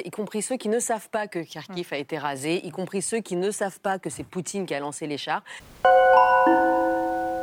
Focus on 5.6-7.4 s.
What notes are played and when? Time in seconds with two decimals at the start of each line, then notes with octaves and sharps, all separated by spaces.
5.85 C5 F#5 F#6
6.13 A5 B5
6.47 E4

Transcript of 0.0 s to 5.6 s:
y compris ceux qui ne savent pas que Kharkiv a été rasé, y compris ceux qui ne savent pas que c'est Poutine qui a lancé les chars.